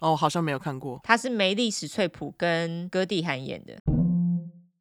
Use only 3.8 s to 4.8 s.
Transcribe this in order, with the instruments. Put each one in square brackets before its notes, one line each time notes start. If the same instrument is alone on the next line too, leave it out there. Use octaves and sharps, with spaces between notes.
[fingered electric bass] D#3
B3
F3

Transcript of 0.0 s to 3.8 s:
哦，好像没有看过。它是梅丽史翠普跟戈蒂涵演的。